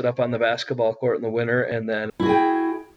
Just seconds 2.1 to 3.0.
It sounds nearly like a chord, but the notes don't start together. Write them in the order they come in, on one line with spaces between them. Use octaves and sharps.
E4 F#4 G#4 G5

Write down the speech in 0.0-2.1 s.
it up on the basketball court in the winter, and then